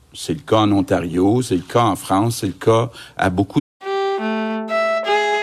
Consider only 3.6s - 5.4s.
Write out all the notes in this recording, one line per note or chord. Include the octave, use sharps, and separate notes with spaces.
G4
A3
E5
G#4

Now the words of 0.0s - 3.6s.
C'est le cas en Ontario, c'est le cas en France, c'est le cas à beaucoup